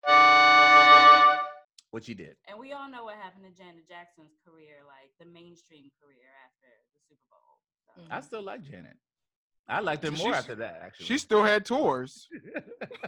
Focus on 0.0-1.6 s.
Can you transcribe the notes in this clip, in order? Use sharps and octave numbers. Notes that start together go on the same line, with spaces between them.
D5 F#5